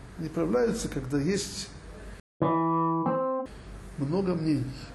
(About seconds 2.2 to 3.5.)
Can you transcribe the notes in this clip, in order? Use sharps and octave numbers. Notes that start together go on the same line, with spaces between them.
E3
C4